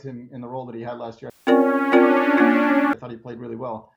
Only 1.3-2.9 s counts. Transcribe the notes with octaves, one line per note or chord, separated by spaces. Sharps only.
C4 C#4 F4 A#4 D5
C4 D4 F4 A#4 D5
A#3 D4 F4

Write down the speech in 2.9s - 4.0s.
I thought he played really well.